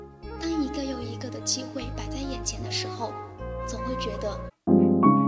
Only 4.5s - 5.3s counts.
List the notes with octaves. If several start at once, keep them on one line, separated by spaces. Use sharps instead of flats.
G2 F3 G#3 C4
C#3 G#3 C#6